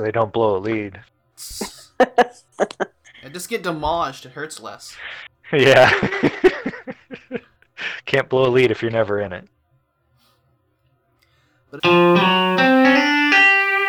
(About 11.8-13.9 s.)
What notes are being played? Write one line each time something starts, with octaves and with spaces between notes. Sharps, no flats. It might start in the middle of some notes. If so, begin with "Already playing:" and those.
F3
G3
F#3
C4
C#4
D4
G4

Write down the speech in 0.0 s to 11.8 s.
they don't blow a lead. And just get demolished. It hurts less. Yeah. Can't blow a lead if you're never in it. But